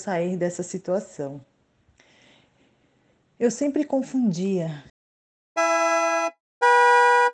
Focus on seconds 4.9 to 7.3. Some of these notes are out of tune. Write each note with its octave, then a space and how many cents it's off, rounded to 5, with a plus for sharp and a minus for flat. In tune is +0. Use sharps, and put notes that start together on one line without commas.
E4 +0 E5 +25 G#5 -10
B4 -30 G5 +45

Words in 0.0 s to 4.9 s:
sair dessa situação. Eu sempre confundia